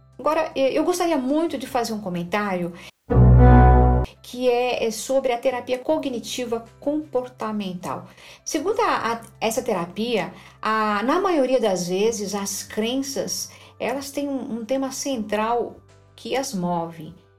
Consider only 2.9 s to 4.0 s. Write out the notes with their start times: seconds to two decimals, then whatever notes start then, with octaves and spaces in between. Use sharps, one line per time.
3.10 B1 B2 B3
3.38 B3